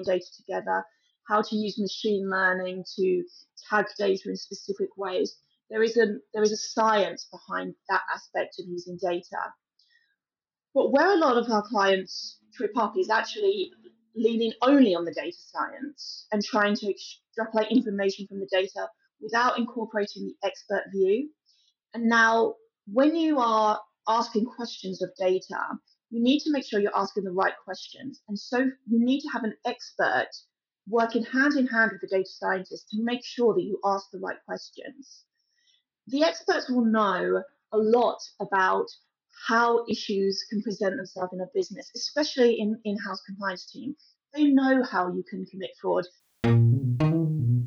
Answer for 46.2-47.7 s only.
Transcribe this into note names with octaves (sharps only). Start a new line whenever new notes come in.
A#2
C#3
B2
D#3
E3
D#3
A#2
B2